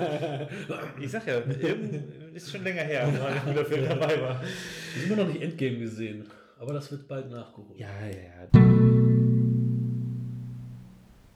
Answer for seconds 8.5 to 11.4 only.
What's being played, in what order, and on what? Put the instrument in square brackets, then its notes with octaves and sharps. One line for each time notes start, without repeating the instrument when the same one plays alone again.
[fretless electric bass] B2 F#3 A3